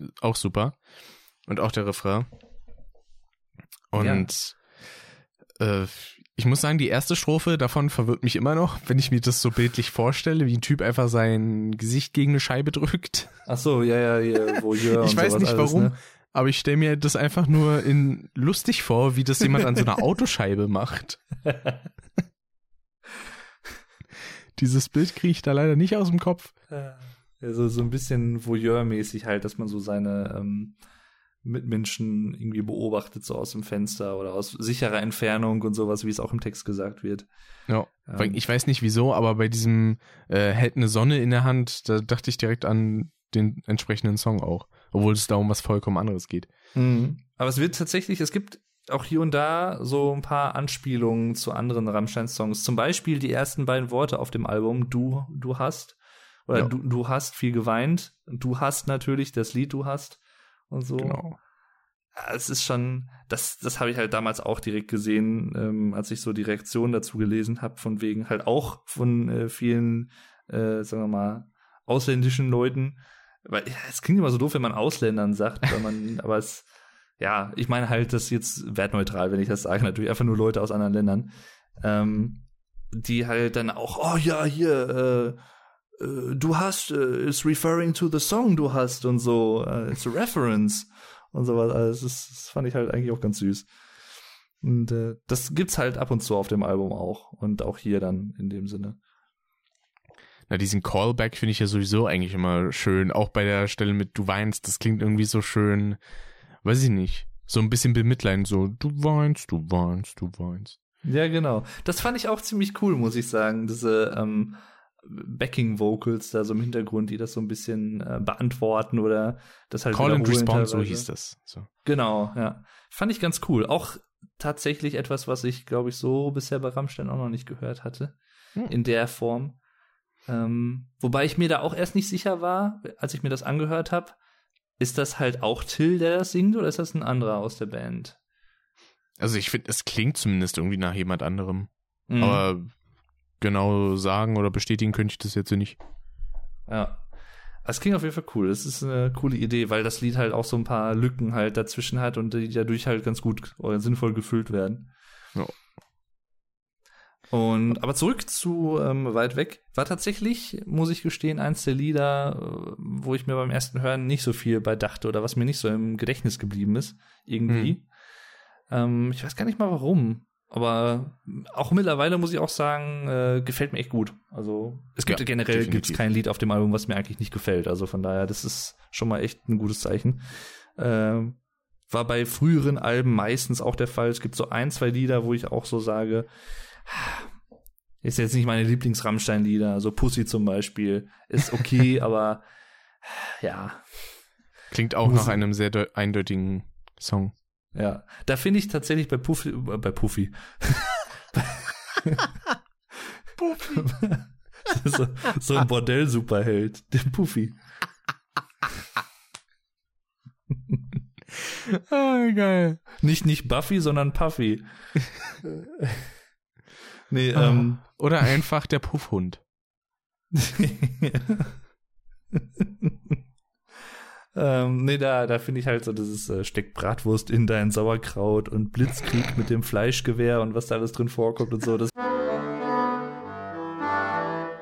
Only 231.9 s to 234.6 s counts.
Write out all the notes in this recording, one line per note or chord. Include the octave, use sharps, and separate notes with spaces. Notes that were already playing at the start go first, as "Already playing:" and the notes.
D2 B3
D3 A3
D2 B3
D3
G2
E3
G2 A3 D4
E3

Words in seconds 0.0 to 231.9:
auch super. Und auch der Refrain. Und ja. äh, ich muss sagen, die erste Strophe davon verwirrt mich immer noch, wenn ich mir das so bildlich vorstelle, wie ein Typ einfach sein Gesicht gegen eine Scheibe drückt. Ach so, ja, ja, ja wo Jör Ich weiß nicht warum, ne? aber ich stelle mir das einfach nur in lustig vor, wie das jemand an so einer Autoscheibe macht. Dieses Bild kriege ich da leider nicht aus dem Kopf. Also so ein bisschen Voyeur-mäßig halt, dass man so seine ähm, Mitmenschen irgendwie beobachtet, so aus dem Fenster oder aus sicherer Entfernung und sowas, wie es auch im Text gesagt wird. Ja, ähm, ich weiß nicht wieso, aber bei diesem äh, hält eine Sonne in der Hand, da dachte ich direkt an den entsprechenden Song auch, obwohl es da um was vollkommen anderes geht. Mhm. Aber es wird tatsächlich, es gibt auch hier und da so ein paar Anspielungen zu anderen Rammstein-Songs. Zum Beispiel die ersten beiden Worte auf dem Album, du, du hast, oder ja. du, du hast viel geweint, du hast natürlich das Lied, du hast und so. Genau. Es ist schon, das, das habe ich halt damals auch direkt gesehen, ähm, als ich so die Reaktion dazu gelesen habe, von wegen halt auch von äh, vielen, äh, sagen wir mal, ausländischen Leuten. Weil ja, es klingt immer so doof, wenn man Ausländern sagt, weil man, aber es, ja, ich meine halt, das jetzt wertneutral, wenn ich das sage, natürlich einfach nur Leute aus anderen Ländern, ähm, die halt dann auch, oh ja, hier, äh, äh, du hast, äh, is referring to the song du hast und so, äh, it's a reference und sowas. Also das, das fand ich halt eigentlich auch ganz süß. Und äh, das gibt's halt ab und zu auf dem Album auch und auch hier dann in dem Sinne. Na, diesen Callback finde ich ja sowieso eigentlich immer schön. Auch bei der Stelle mit Du weinst, das klingt irgendwie so schön weiß ich nicht, so ein bisschen bemitleiden, so, du weinst, du weinst, du weinst. Ja, genau. Das fand ich auch ziemlich cool, muss ich sagen, diese ähm, Backing Vocals da so im Hintergrund, die das so ein bisschen äh, beantworten oder das halt Call and Response, so hieß das. So. Genau, ja. Fand ich ganz cool. Auch tatsächlich etwas, was ich, glaube ich, so bisher bei Rammstein auch noch nicht gehört hatte. Hm. In der Form. Ähm, wobei ich mir da auch erst nicht sicher war, als ich mir das angehört habe, ist das halt auch Till, der das singt, oder ist das ein anderer aus der Band? Also ich finde, es klingt zumindest irgendwie nach jemand anderem. Mhm. Aber genau sagen oder bestätigen könnte ich das jetzt nicht. Ja. Es klingt auf jeden Fall cool. Das ist eine coole Idee, weil das Lied halt auch so ein paar Lücken halt dazwischen hat und die dadurch halt ganz gut oder sinnvoll gefüllt werden. Ja. Und aber zurück zu ähm, weit weg war tatsächlich, muss ich gestehen, eins der Lieder, äh, wo ich mir beim ersten Hören nicht so viel bei dachte oder was mir nicht so im Gedächtnis geblieben ist irgendwie. Mhm. Ähm, ich weiß gar nicht mal warum, aber auch mittlerweile muss ich auch sagen, äh, gefällt mir echt gut. Also es gibt ja, generell gibt's kein Lied auf dem Album, was mir eigentlich nicht gefällt. Also von daher, das ist schon mal echt ein gutes Zeichen. Äh, war bei früheren Alben meistens auch der Fall. Es gibt so ein, zwei Lieder, wo ich auch so sage, ist jetzt nicht meine Lieblings-Rammstein-Lieder, so Pussy zum Beispiel, ist okay, aber Ja. Klingt auch nach einem sehr eindeutigen Song. Ja, da finde ich tatsächlich bei Puffy, äh, bei Puffy. Puffy. so, so ein Bordell-Superheld, den Puffy. ah, geil. Nicht, nicht Buffy, sondern Puffy. nee, ah. ähm. Oder einfach der Puffhund. Ähm, nee, da, da finde ich halt so, das ist äh, steckt Bratwurst in dein Sauerkraut und Blitzkrieg mit dem Fleischgewehr und was da alles drin vorkommt und so, das